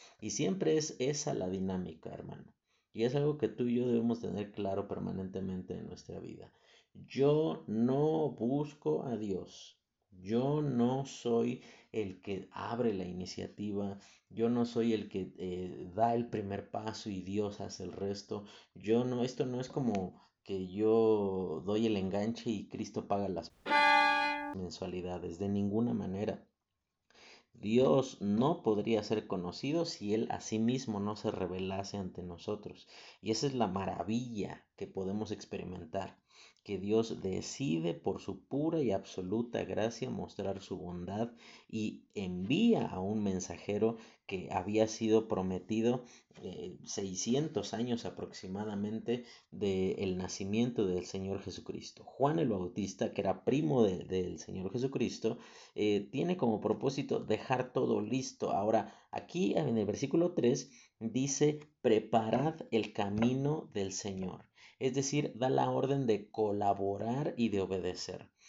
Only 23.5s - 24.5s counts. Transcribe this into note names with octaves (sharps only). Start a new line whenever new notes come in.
D4 G#5